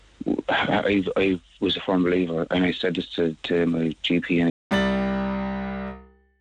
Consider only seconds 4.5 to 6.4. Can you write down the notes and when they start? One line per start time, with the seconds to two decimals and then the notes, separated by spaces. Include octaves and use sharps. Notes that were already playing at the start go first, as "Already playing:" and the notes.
4.71 C2 G3 A6 F#7